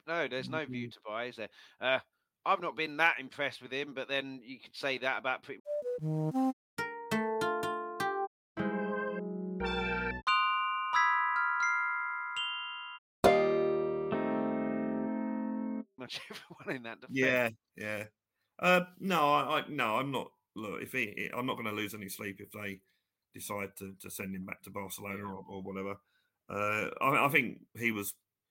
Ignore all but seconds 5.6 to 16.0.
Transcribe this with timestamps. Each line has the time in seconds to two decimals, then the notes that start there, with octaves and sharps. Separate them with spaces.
5.67 D5
5.83 B4
6.00 D#3
6.33 C4
6.78 A#4
7.11 A3
7.41 F4
7.63 F4
8.00 G4
8.57 G3 G#3 E4 C5
9.11 F#3
9.60 B1 A#4 G5 A5
10.27 C6 D#6 F#6 D7 F7
10.93 B5 D#6 E6 G#6 B6
11.36 F6
11.60 F6 C7
12.37 F7 G7
13.24 D#2 G3 F4 G4 D#5 F5
14.12 A3 C4 D#4